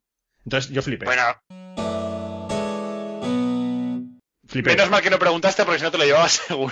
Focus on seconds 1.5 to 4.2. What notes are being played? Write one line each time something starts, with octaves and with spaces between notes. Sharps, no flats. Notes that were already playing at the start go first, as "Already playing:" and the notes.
Already playing: F#3
F#2 E3 A3 D4
E3 G#3 D4 A4 C#5
B2 F#3 B3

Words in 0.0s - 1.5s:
Entonces yo flipé. Bueno,